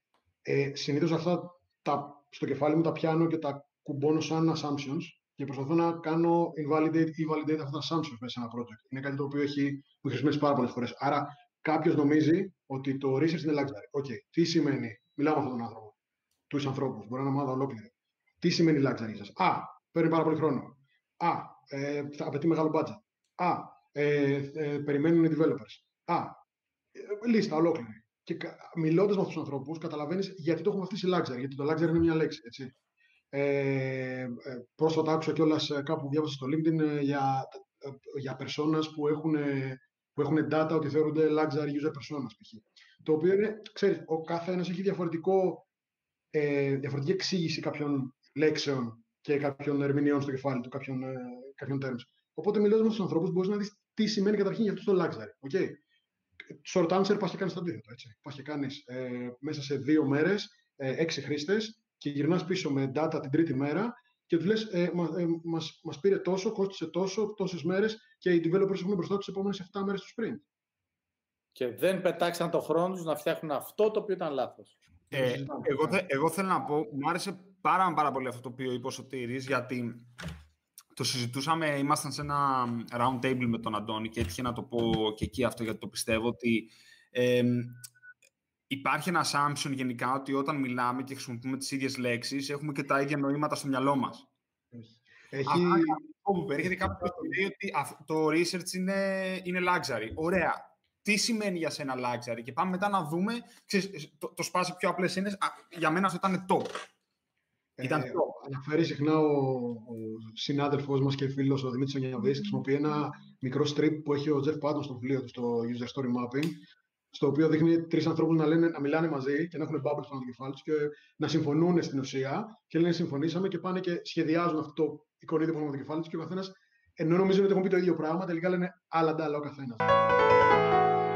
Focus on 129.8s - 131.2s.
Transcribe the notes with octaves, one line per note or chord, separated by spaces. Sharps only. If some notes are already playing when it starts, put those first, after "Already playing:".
Already playing: A2 E3 B4
C#5
B4
A4
B4
B4
A2 E3 G#4
F#4